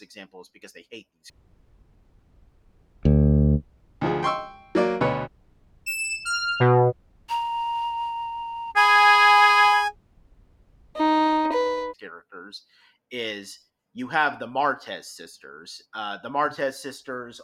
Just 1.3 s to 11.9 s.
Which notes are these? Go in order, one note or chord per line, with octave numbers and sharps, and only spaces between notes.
D2
D2 F3 G#4
G5 C6 C#6 E6
F#3 A#3 D5
D2 B2 B4 C#5
E7
F6
B2
A#5
G#4 G#5 B5
D#4
B4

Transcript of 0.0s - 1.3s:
example is because they hate these